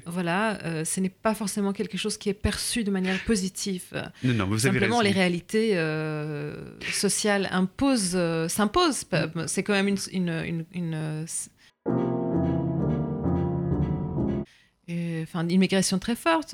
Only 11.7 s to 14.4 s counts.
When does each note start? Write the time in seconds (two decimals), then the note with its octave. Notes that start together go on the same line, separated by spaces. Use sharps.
11.86 C3 F3 A#3 C#4
12.32 F2 C#3 E3
12.78 D#2 D3 G3 A#3
13.24 F2 C#3 F3
13.69 F1 D#2 D3 F#3
14.16 C2 C3 F3 G#3 C#4